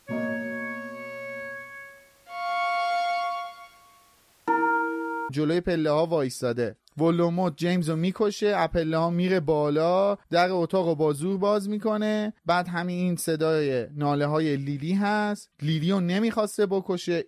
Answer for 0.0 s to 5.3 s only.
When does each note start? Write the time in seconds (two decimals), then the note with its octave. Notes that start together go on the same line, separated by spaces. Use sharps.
0.09 B2 A#3 C#5 D#5
2.31 F5 C#6
4.48 E4 A#4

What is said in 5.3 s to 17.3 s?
جلوی پله ها وایستاده. ولدمورت جیمز رو می‌کشه از پله ها میره بالا در اتاق رو با زور باز می‌کنه. بعد همین این صدای ناله های لیلی هست. لیلی رو نمی‌خواسته بکشه.